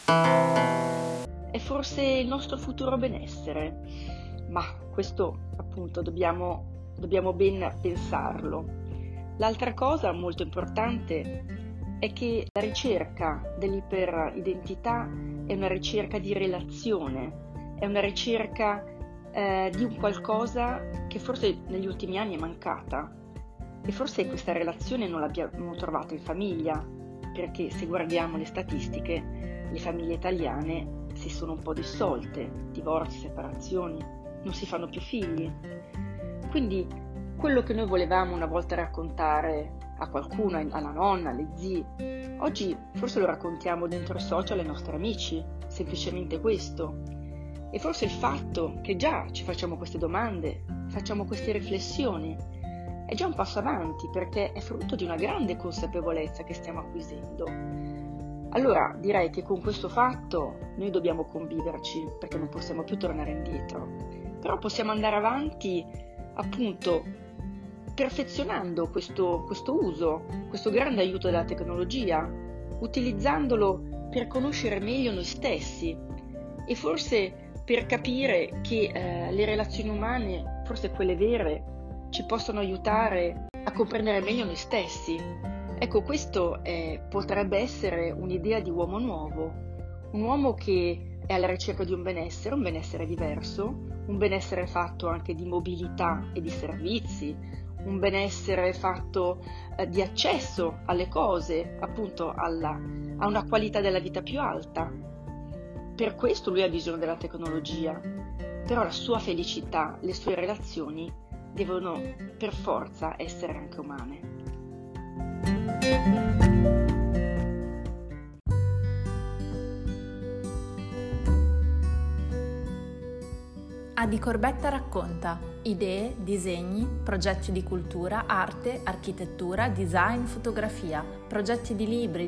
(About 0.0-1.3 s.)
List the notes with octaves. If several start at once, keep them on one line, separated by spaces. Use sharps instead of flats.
E3
C3
B2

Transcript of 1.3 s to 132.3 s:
è forse il nostro futuro benessere, ma questo appunto dobbiamo, dobbiamo ben pensarlo. L'altra cosa molto importante è che la ricerca dell'iperidentità è una ricerca di relazione, è una ricerca eh, di un qualcosa che forse negli ultimi anni è mancata e forse questa relazione non l'abbiamo trovata in famiglia, perché se guardiamo le statistiche, le famiglie italiane si sono un po' dissolte, divorzi, separazioni, non si fanno più figli. Quindi quello che noi volevamo una volta raccontare a qualcuno, alla nonna, alle zie, oggi forse lo raccontiamo dentro i social ai nostri amici, semplicemente questo. E forse il fatto che già ci facciamo queste domande, facciamo queste riflessioni, è già un passo avanti perché è frutto di una grande consapevolezza che stiamo acquisendo. Allora direi che con questo fatto noi dobbiamo conviverci perché non possiamo più tornare indietro, però possiamo andare avanti appunto perfezionando questo, questo uso, questo grande aiuto della tecnologia, utilizzandolo per conoscere meglio noi stessi. E forse per capire che eh, le relazioni umane, forse quelle vere, ci possono aiutare a comprendere meglio noi stessi Ecco, questo eh, potrebbe essere un'idea di uomo nuovo, un uomo che è alla ricerca di un benessere, un benessere diverso, un benessere fatto anche di mobilità e di servizi, un benessere fatto eh, di accesso alle cose, appunto alla, a una qualità della vita più alta. Per questo lui ha bisogno della tecnologia, però la sua felicità, le sue relazioni devono per forza essere anche umane. Adi Corbetta racconta idee, disegni, progetti di cultura, arte, architettura, design, fotografia, progetti di libri,